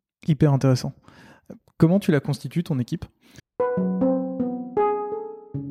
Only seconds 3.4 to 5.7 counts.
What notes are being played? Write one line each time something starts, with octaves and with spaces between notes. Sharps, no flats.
B4
F#3
C4
B3
G#4
A4
C#3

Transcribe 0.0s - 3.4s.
Hyper intéressant. Comment tu la constitues, ton équipe?